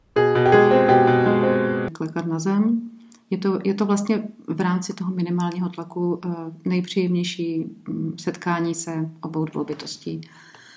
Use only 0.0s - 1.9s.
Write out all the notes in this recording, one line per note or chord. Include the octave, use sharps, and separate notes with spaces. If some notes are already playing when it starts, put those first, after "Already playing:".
B2 G#4
B2
G4
G#3 G#4
C4
B2 G4
B2
G#3
C4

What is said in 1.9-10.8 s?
klekat na zem je to, je to vlastně v rámci toho minimálního tlaku eh, nejpříjemnější mm, setkání se obou dvou bytostí.